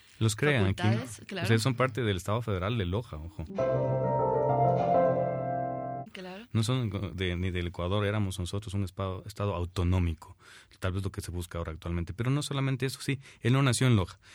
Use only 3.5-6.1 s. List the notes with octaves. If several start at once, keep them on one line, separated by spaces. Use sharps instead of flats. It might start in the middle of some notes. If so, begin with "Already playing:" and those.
Already playing: G3
C2 C5 E5
C3 A#4 D5
C2 C5
G3 A#4 D5
C2 A4 C5
C3 A#4 D5
C2 D5 F5
F3 C5 E5
C2 D5 F5
C3 C5 E5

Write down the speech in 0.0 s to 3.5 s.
Los crean aquí. Claro, son parte del Estado Federal de Loja, ojo.